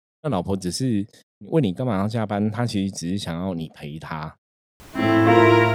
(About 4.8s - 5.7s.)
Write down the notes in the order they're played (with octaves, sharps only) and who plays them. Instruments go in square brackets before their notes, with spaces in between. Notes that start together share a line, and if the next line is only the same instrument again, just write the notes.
[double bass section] A2 [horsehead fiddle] A3 E4 [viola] C4
[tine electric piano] F4 [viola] A#4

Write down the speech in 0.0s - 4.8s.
那老婆只是问你干嘛要加班，她其实只是想要你陪她，